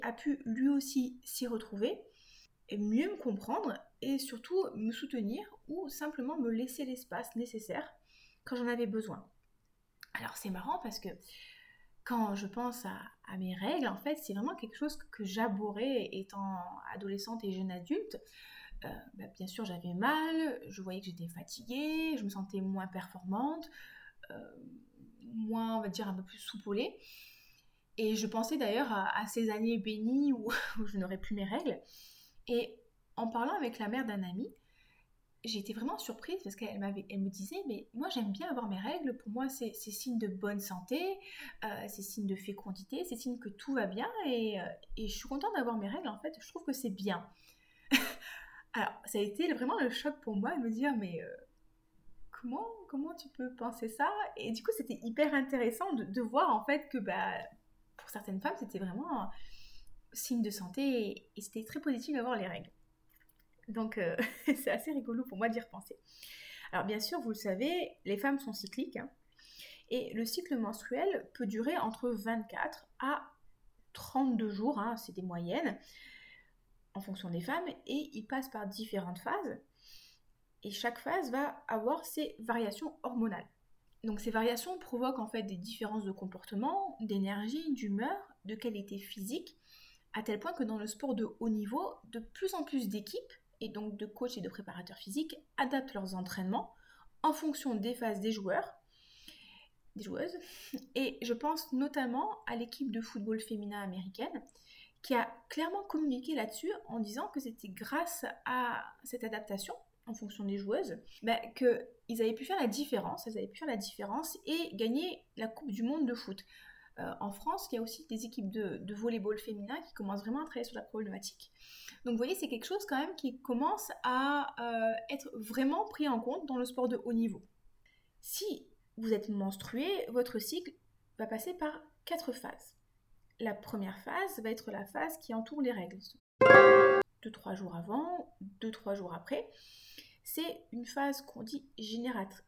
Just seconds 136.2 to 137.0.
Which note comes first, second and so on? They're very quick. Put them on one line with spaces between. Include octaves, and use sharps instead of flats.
C5 F5 C#5 G4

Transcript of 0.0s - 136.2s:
a pu lui aussi s'y retrouver, et mieux me comprendre et surtout me soutenir ou simplement me laisser l'espace nécessaire quand j'en avais besoin. Alors c'est marrant parce que quand je pense à, mes règles, en fait, c'est vraiment quelque chose que, j'abhorrais étant adolescente et jeune adulte. Euh, bah, bien sûr, j'avais mal, je voyais que j'étais fatiguée, je me sentais moins performante, moins, on va dire, un peu plus soupolée. Et je pensais d'ailleurs à, ces années bénies où, je n'aurais plus mes règles. Et en parlant avec la mère d'un ami, j'étais vraiment surprise parce qu'elle elle me disait mais moi j'aime bien avoir mes règles pour moi c'est signe de bonne santé euh, c'est signe de fécondité c'est signe que tout va bien et, euh, et je suis contente d'avoir mes règles en fait je trouve que c'est bien alors ça a été vraiment le choc pour moi de me dire mais comment, comment tu peux penser ça? Et du coup, c'était hyper intéressant de, voir en fait que bah, pour certaines femmes, c'était vraiment un signe de santé et, c'était très positif d'avoir les règles. Donc, euh, c'est assez rigolo pour moi d'y repenser. Alors, bien sûr, vous le savez, les femmes sont cycliques hein, et le cycle menstruel peut durer entre 24 à 32 jours, hein, c'est des moyennes en fonction des femmes, et il passe par différentes phases. Et chaque phase va avoir ses variations hormonales. Donc ces variations provoquent en fait des différences de comportement, d'énergie, d'humeur, de qualité physique, à tel point que dans le sport de haut niveau, de plus en plus d'équipes, et donc de coachs et de préparateurs physiques, adaptent leurs entraînements en fonction des phases des joueurs, des joueuses. Et je pense notamment à l'équipe de football féminin américaine, qui a clairement communiqué là-dessus en disant que c'était grâce à cette adaptation en fonction des joueuses, bah, qu'ils avaient pu faire la différence, elles avaient pu faire la différence et gagner la Coupe du Monde de foot. Euh, en France, il y a aussi des équipes de, de volleyball féminin qui commencent vraiment à travailler sur la problématique. Donc vous voyez, c'est quelque chose quand même qui commence à euh, être vraiment pris en compte dans le sport de haut niveau. Si vous êtes menstrué, votre cycle va passer par quatre phases. La première phase va être la phase qui entoure les règles,